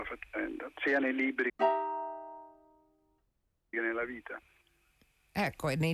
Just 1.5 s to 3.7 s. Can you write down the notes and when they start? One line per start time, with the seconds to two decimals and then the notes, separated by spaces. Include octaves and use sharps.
1.59 D#4 G4 E5 A#5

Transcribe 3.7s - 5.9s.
che nella vita. Ecco, e nei